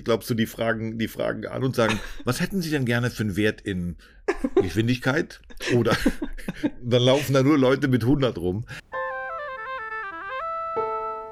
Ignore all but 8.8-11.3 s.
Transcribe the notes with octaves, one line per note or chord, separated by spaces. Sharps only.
C5 A5
G5
E5
D5
C5
A4
C5
A4
A4
G4
E4
G4
C5
E5
A4